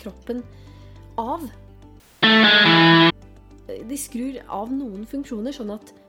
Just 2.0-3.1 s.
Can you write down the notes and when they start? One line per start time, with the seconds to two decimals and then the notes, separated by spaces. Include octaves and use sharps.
2.24 A3
2.44 G#3
2.66 E3